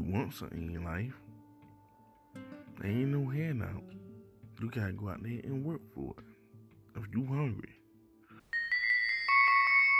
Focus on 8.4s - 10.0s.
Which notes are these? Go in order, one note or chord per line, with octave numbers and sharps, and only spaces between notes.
A#6
B6
C7
B6
C7
C#6 C#7
C#6 C#7
C#6 C#7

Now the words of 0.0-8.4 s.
want something in life, there ain't no handout. You gotta go out there and work for it. If you hungry,